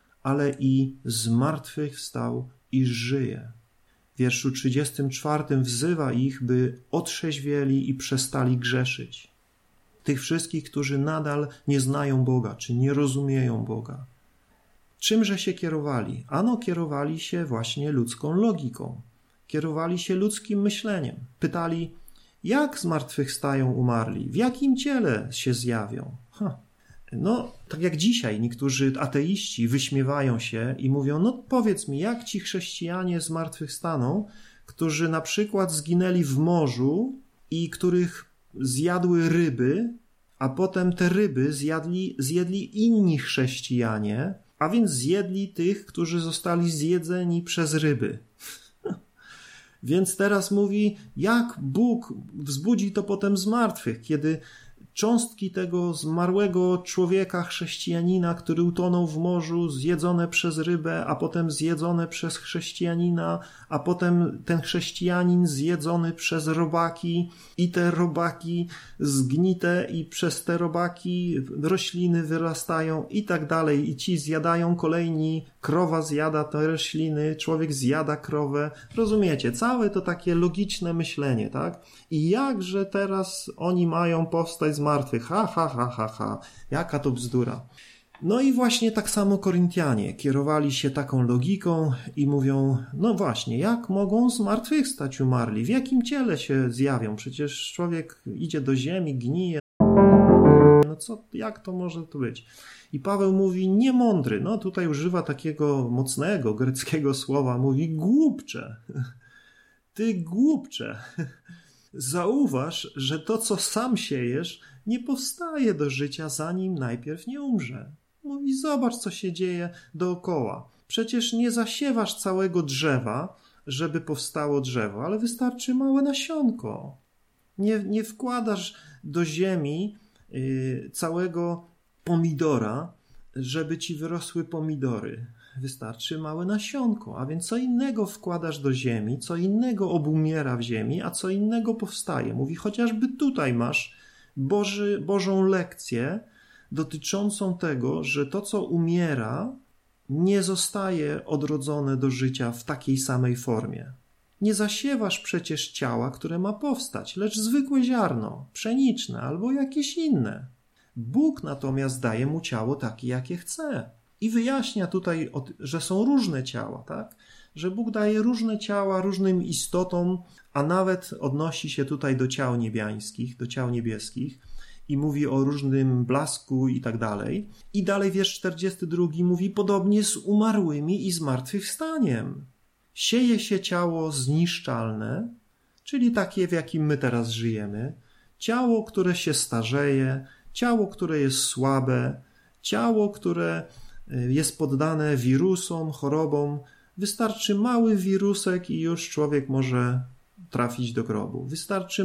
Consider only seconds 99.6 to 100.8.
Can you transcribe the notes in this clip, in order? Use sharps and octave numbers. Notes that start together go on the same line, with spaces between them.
F1
G3
F1
F2
D3
D3